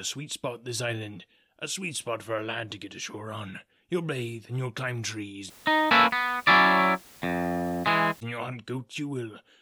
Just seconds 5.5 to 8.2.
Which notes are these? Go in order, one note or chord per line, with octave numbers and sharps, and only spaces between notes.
D#4
A#3 C#4 E4 A4 B4
B3
F#3 C#4 E4 D5
F2
E3 G#3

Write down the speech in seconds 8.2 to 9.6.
and you'll hunt goats, you will,